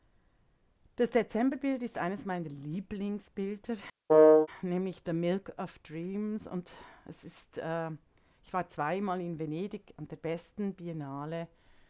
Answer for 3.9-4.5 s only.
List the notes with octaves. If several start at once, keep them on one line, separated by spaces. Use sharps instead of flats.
D#3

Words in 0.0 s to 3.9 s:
Das Dezemberbild ist eines meiner Lieblingsbilder,